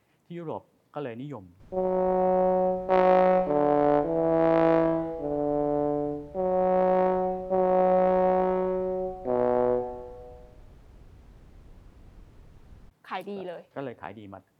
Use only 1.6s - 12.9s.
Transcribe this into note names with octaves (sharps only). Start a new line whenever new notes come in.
F#3
F#3
D3
E3
D3
F#3
F#3
B2